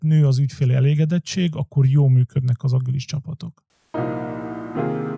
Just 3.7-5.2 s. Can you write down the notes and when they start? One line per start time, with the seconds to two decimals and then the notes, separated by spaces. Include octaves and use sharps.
3.94 C2 A#2 F3 A#3 D#4
4.75 C3 D#3 A#3 F4 G#4